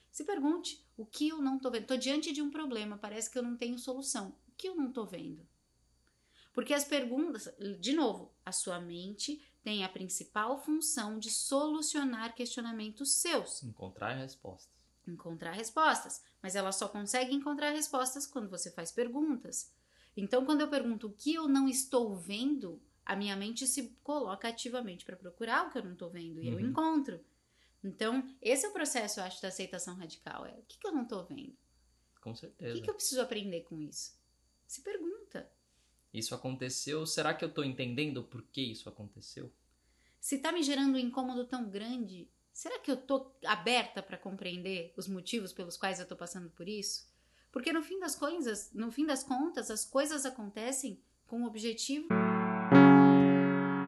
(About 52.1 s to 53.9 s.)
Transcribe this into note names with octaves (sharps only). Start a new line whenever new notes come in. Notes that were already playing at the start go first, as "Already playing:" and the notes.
Already playing: A2 F#3 A3
C#3 F#3 C#4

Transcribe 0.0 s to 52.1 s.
Se pergunte o que eu não estou vendo. Estou diante de um problema, parece que eu não tenho solução. O que eu não estou vendo? Porque as perguntas, de novo, a sua mente tem a principal função de solucionar questionamentos seus. Encontrar respostas encontrar respostas, mas ela só consegue encontrar respostas quando você faz perguntas. Então, quando eu pergunto o que eu não estou vendo, a minha mente se coloca ativamente para procurar o que eu não estou vendo e uhum. eu encontro. Então, esse é o processo, eu acho, da aceitação radical. É o que, que eu não estou vendo? Com certeza. O que, que eu preciso aprender com isso? Se pergunta. Isso aconteceu, será que eu estou entendendo por que isso aconteceu? Se está me gerando um incômodo tão grande, será que eu tô aberta para compreender os motivos pelos quais eu tô passando por isso? Porque no fim das coisas, no fim das contas, as coisas acontecem com o objetivo